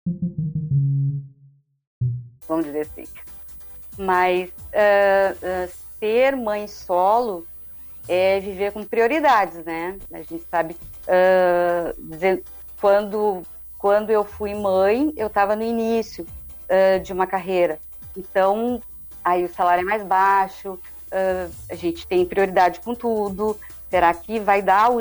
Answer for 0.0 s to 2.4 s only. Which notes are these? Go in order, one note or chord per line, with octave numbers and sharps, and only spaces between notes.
F3
F3
D#3
D#3
C#3
B2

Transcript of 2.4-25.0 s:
vamos dizer assim. Mas uh, uh, ser mãe solo é viver com prioridades, né? A gente sabe uh, quando quando eu fui mãe, eu estava no início de uma carreira. Então, aí o salário é mais baixo, a gente tem prioridade com tudo. Será que vai dar o